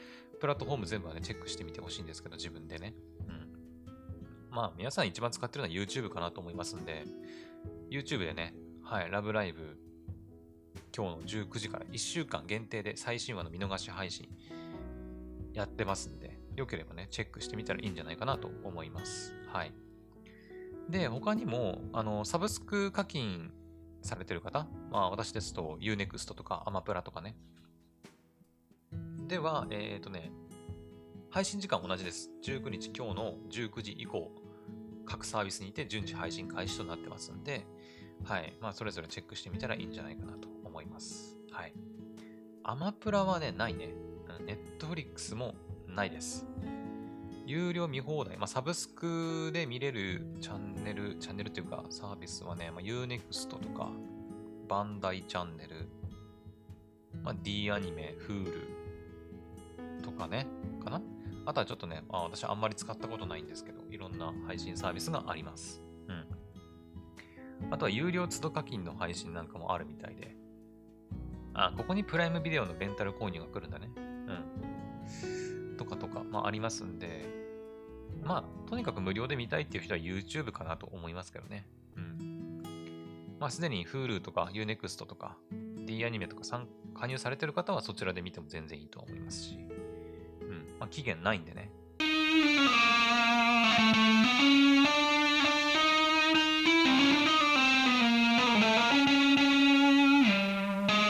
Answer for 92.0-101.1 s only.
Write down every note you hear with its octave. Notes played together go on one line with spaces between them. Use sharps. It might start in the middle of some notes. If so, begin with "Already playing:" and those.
Already playing: D#4
D4
C#4
B3
A#3
A3
A#3
A3
A3
B3
C#4
D4
C#4
D4
D#4
D#4
E4
C4
C#4
D4
D#4
D4
C4
B3
A#3
B3
A#3
G#3
A3
A#3
C#4
C#4
C#4
G3
G#3